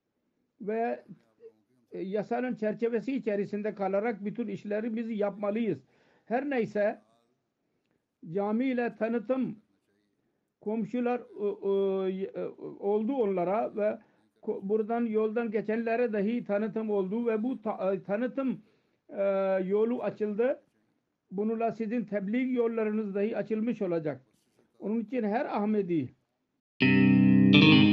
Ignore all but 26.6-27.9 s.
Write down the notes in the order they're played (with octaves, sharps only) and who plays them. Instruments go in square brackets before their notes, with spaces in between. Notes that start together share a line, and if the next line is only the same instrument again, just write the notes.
[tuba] G2 [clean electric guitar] C3
[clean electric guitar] D3
[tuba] G#2 [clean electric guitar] D#3
[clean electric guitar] C3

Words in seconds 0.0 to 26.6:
Ve e, yasanın çerçevesi içerisinde kalarak bütün işleri biz yapmalıyız. Her neyse cami ile tanıtım komşular e, oldu onlara ve buradan yoldan geçenlere dahi tanıtım oldu ve bu e, tanıtım yolu açıldı. Bununla sizin tebliğ yollarınız dahi açılmış olacak. Onun için her Ahmedi